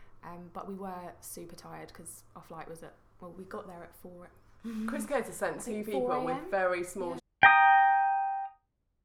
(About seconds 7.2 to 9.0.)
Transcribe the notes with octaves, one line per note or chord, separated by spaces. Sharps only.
G5 A#5 D#6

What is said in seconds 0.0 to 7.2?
Um, but we were super tired because our flight was at, well, we got there at four. Mm-hmm. Chris Curtis sent I two people with very small Yeah.